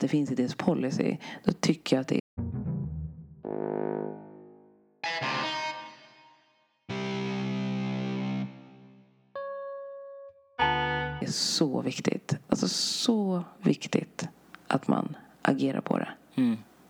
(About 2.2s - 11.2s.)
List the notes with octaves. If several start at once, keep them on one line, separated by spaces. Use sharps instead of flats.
F2 A#2 A#3
C2 B2 G#3
E2 C#3 E3 G3
D#2
G#1
E5 G#5
D2 C3
D#4
C3 G3
C#5
D2 D3 B3 F4 A5 A#5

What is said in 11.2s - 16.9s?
är så viktigt. Alltså så viktigt att man agerar på det.